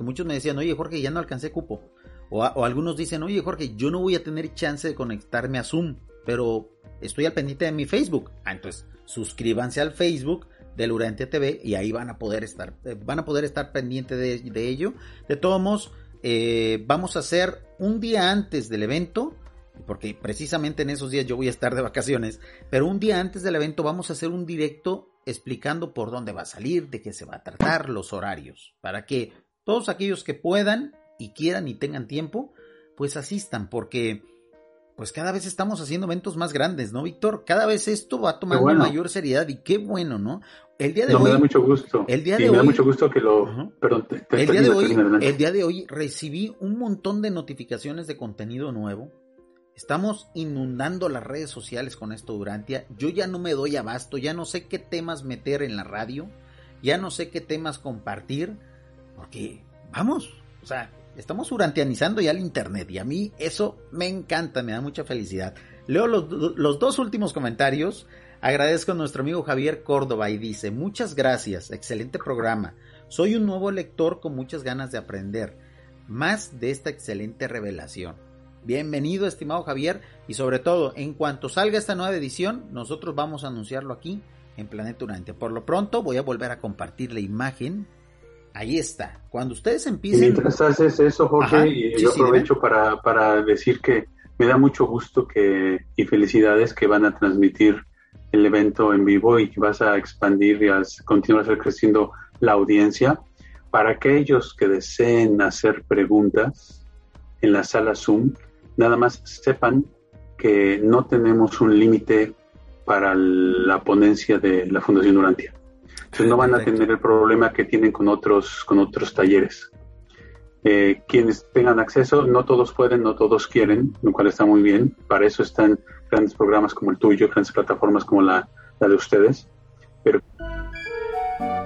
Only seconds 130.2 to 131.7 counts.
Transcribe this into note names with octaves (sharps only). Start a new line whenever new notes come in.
G1 E4 F#6
G#6 D7
A4 A#4
F#5
F#2 A#3 D5 F#5